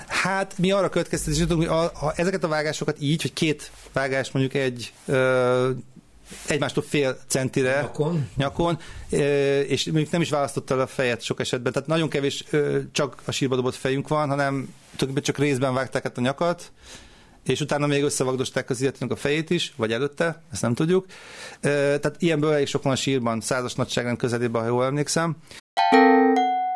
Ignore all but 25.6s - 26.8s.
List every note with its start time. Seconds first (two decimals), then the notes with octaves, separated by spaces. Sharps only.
25.77 F5 G5 A5
25.92 C4 A4 A#4 G5 A#6
26.36 F#5